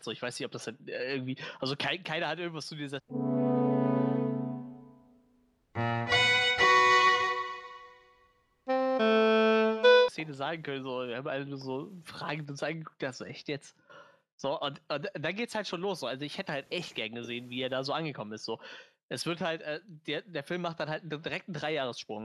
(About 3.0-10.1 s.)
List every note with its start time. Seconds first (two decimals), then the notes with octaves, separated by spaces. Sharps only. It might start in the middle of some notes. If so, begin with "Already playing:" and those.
3.11 C#3 A3 B3
5.75 A#2
6.09 B4 F#5
6.58 F#4 B4
8.68 C4
8.99 A3
9.84 B4